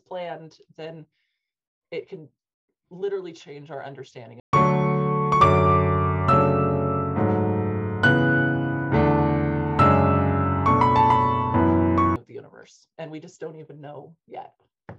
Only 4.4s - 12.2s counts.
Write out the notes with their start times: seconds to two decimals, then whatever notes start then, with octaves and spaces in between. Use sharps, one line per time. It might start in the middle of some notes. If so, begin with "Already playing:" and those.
4.53 D3 F#3 A3 C#6
5.32 C#6
5.40 F#2 D3 F#3 D6
6.28 C#3 F#3 A3 D4 E6
7.16 G#2 F#3 A3
8.03 C#3 E3 B3 F#6
8.92 E2 D3 A3 D4
9.79 F#2 C#3 G#3 D4 E6
10.66 B2 A3 D4 C#6
10.81 B5
10.96 A5
11.10 B5
11.54 F#2 E3 B3 E4
11.98 C#6